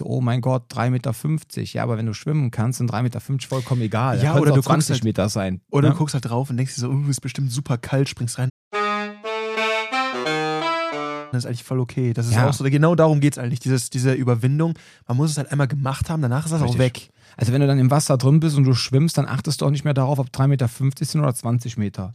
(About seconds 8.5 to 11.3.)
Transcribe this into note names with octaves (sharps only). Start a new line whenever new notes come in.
G#3
A3
A3
C4
B2
D#3
E4
D3